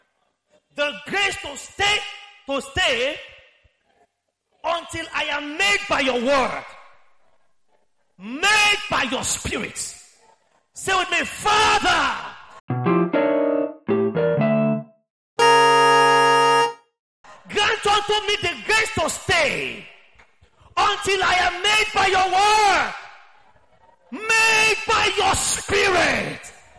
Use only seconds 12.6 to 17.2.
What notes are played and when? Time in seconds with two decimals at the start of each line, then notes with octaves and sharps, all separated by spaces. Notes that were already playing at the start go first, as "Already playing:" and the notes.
12.70 B2
12.86 F3 E4 F4 G4
13.13 D4 D#4 A#4 C#5 D#5 E5
13.89 A2 G4
14.15 E2 A#4 D5
14.37 D3 A3 E5
15.39 C#3 G#4 A#4 G#5 A#5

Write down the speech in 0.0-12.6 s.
the grace to stay, to stay until I am made by your word, made by your spirit. Say with me, Father,